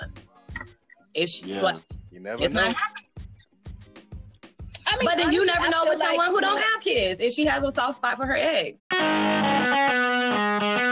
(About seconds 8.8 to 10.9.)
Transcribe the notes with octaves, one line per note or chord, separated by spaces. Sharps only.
F#4
G#2 D#3 D#4
C#4
B3
C#4
B3
G#3
G#3
B3